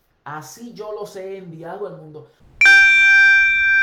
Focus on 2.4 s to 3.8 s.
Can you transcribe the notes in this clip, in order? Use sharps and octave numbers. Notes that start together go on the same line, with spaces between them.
G6 D7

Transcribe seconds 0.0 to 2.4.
así yo los he enviado al mundo.